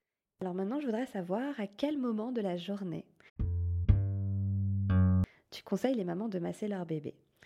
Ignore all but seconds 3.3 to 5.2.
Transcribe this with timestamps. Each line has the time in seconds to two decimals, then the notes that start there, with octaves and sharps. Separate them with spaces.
3.39 F2
3.89 G2
4.89 F#2